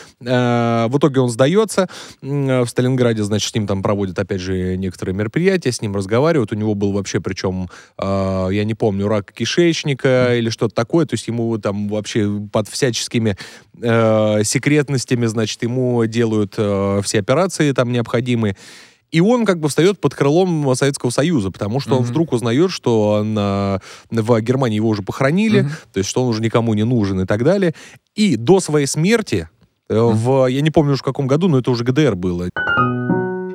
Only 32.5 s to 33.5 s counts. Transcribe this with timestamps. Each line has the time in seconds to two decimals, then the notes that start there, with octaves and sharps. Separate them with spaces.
32.56 F#6
32.67 F6
32.77 B2 D#6
33.09 F#3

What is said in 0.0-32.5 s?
Э, В итоге он сдается. М, В Сталинграде, значит, с ним там проводят, опять же, некоторые мероприятия, с ним разговаривают. У него был вообще, причем, э, я не помню, рак кишечника или что-то такое. То есть ему там вообще под всяческими э, секретностями, значит, ему делают э, все операции там необходимые. И он как бы встает под крылом Советского Союза, потому что он Мгм. вдруг узнает, что на, в Германии его уже похоронили, Мгм. то есть что он уже никому не нужен и так далее. И до своей смерти в, я не помню уже в каком году, но это уже ГДР было.